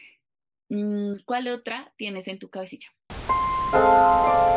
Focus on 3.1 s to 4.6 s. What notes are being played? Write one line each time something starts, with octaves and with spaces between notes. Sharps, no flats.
C6
G#3 C4 A4 F5
D5 F5